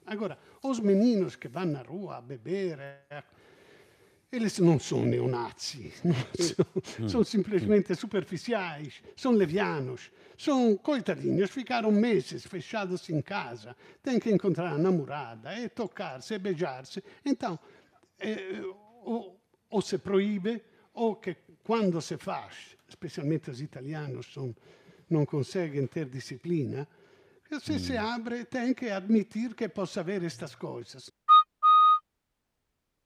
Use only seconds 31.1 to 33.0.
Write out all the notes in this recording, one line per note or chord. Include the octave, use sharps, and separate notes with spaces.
D#6
D#6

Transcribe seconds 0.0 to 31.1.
Agora, os meninos que vão na rua a beber, eles não são neonazi, são, são simplesmente superficiais, são levianos, são coitadinhos, ficaram meses fechados em casa, têm que encontrar a namorada, e tocar-se, e beijar-se. Então, eh, o, ou se proíbe, ou que quando se faz, especialmente os italianos são, não conseguem ter disciplina, se mm. se abre tem que admitir que possa haver estas coisas.